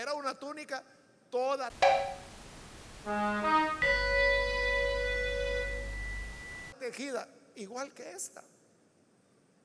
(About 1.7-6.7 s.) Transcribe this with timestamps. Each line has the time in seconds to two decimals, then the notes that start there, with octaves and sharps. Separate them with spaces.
1.82 C#5 E5 F#5 G5
3.06 G#3
3.42 D#4
3.82 G1 B4 C#5 B6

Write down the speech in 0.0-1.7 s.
era una túnica toda